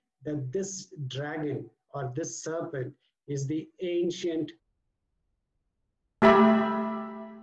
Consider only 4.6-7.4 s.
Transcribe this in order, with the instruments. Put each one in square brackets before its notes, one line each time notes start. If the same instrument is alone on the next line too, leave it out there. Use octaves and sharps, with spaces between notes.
[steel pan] A3 G4 E5 B5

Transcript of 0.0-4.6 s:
that this dragon or this serpent is the ancient